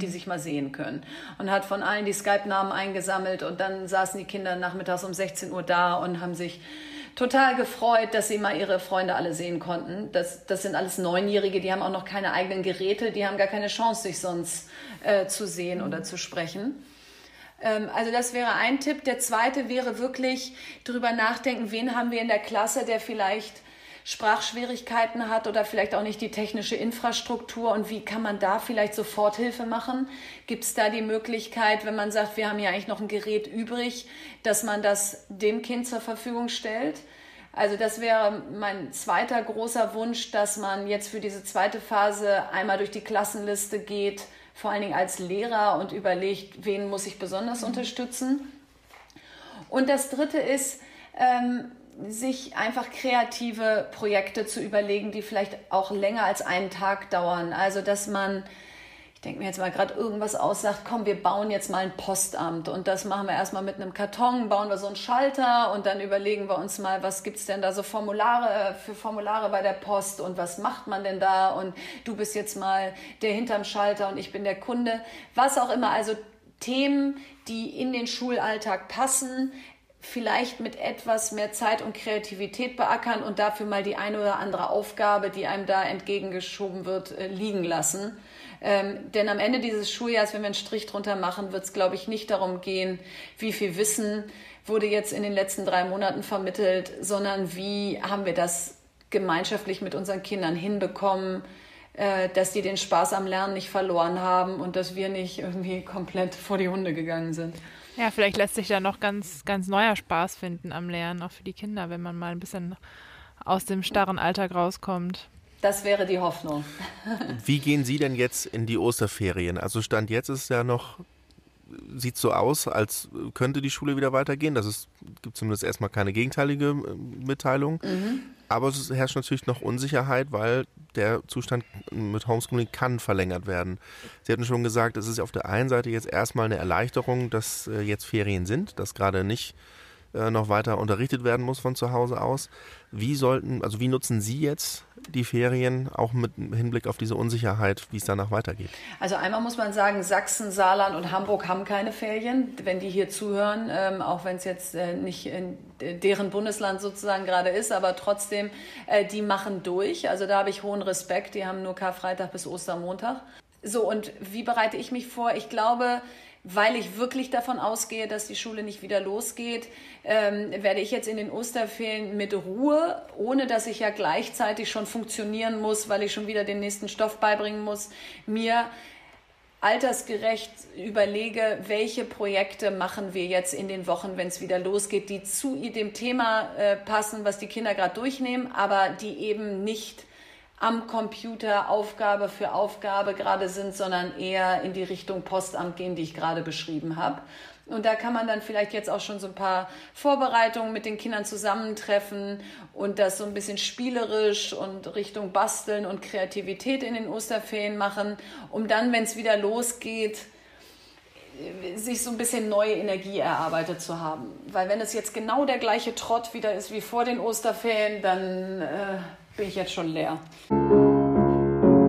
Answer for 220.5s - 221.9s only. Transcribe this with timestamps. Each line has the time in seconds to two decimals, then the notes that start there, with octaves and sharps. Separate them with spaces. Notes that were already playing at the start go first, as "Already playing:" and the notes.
Already playing: C#2 A4
220.70 C#3 G#3
221.15 C#2
221.62 C#3 F#3 A3